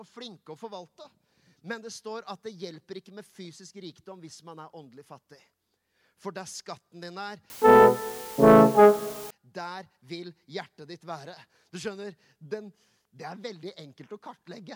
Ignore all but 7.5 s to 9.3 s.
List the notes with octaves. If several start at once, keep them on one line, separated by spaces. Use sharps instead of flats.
B2 G#3 A3 B3 A4
C#3 E3 A3
G#3 G#4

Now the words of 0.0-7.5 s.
og flinke og forvalte. Men det står at det hjelper ikke med fysisk rikdom hvis man er åndelig fattig. For der skatten din er,